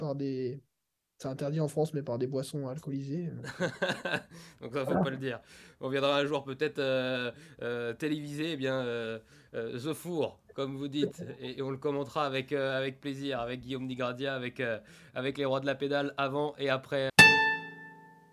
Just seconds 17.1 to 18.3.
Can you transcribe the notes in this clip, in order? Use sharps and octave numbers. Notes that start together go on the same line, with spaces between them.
A5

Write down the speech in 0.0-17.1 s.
par des, c'est interdit en France, mais par des boissons alcoolisées. Donc ça, faut pas le dire. On viendra un jour peut-être téléviser eh bien, The Four, comme vous dites, et, on le commentera avec, avec plaisir, avec Guillaume Digradia, avec, avec les rois de la pédale, avant et après,